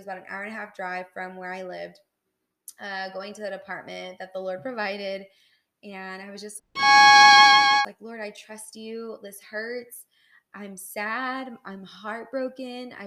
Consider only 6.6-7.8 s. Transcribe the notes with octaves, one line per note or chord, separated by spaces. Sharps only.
G#5 C#6